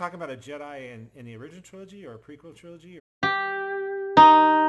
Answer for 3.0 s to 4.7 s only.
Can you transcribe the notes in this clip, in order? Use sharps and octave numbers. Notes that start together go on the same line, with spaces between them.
G4
D#4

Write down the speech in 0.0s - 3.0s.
talking about a Jedi in, in the original trilogy or a prequel trilogy